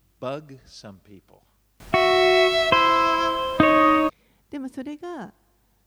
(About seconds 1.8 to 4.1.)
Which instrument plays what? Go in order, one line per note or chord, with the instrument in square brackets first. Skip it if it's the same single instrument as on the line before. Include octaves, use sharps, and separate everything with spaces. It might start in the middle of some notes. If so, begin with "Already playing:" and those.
[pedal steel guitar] F#4 [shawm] E5
[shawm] E4 [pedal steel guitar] C5
[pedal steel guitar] D#4 C#5 [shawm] D#5